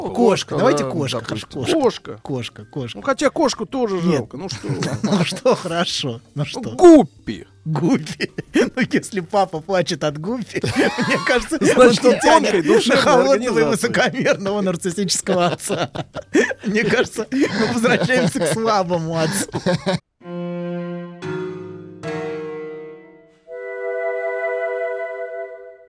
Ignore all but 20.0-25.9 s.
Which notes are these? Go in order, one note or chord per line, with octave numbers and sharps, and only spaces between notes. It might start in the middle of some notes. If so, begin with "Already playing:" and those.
F3
G#2 D#3 F3 F#4
D#3 E3 F#3 E4 E5
G4 B4 E5